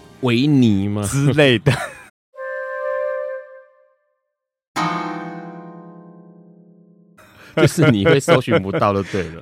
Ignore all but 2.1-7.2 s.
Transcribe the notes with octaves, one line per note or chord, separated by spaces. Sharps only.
C5 D5
E3 F3 G#3 D#4 F#4 G5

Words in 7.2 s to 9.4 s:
就是你会搜寻不到的，对了。